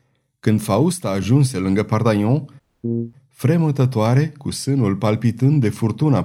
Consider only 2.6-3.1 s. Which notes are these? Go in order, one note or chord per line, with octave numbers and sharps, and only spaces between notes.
A#2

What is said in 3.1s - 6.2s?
fremătătoare, cu sânul palpitând de furtuna